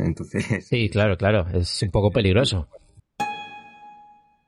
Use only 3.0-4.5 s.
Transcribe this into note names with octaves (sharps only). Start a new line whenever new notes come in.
G#5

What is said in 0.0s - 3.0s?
Entonces, Sí, claro, claro. Es un poco peligroso.